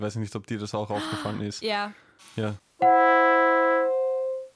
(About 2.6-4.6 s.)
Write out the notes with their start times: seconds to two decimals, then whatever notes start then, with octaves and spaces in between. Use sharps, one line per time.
2.82 E4 C5 F#5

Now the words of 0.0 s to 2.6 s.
Weiß nicht, ob dir das auch aufgefallen ist. Ja, Ja.